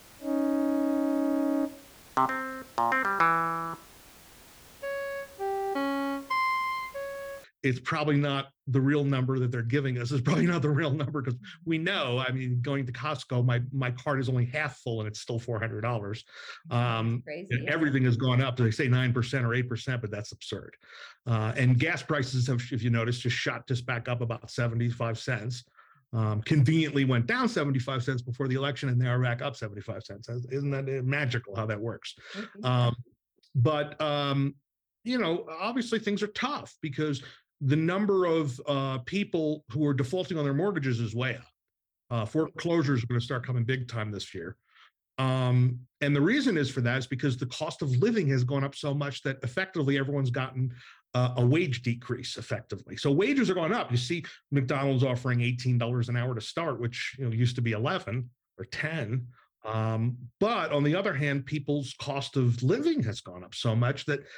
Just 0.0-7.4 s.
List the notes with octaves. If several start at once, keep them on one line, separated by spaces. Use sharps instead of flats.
C#4 D#4
C3
C4
A#2
C4
G3
E3
C#5
G4
C#4
C6
C#5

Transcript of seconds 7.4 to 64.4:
it's probably not the real number that they're giving us. It's probably not the real number because we know. I mean, going to Costco, my my card is only half full and it's still four hundred dollars. Um, crazy, yeah. Everything has gone up. They say nine percent or eight percent, but that's absurd. Uh, and gas prices have, if you notice, just shot just back up about seventy five cents. Um, conveniently went down 75 cents before the election and now are back up 75 cents. Isn't that magical how that works? Um, but um, you know, obviously things are tough because the number of uh, people who are defaulting on their mortgages is way up. Uh, foreclosures are going to start coming big time this year. Um, and the reason is for that is because the cost of living has gone up so much that effectively everyone's gotten uh, a wage decrease effectively. So wages are going up. You see McDonald's offering $18 an hour to start, which you know used to be 11 or 10. Um, but on the other hand, people's cost of living has gone up so much that